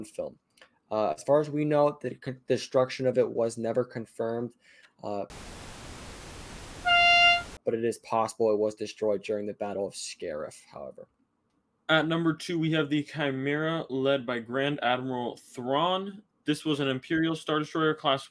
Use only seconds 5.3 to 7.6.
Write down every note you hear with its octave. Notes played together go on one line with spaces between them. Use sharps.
F5